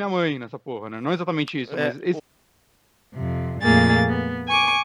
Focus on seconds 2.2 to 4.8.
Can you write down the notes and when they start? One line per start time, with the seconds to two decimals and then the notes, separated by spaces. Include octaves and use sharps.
3.13 F2 C3
3.62 F2 A#2 A3 A#3 G#4 A6
4.08 B3
4.48 G#5 C#6 D6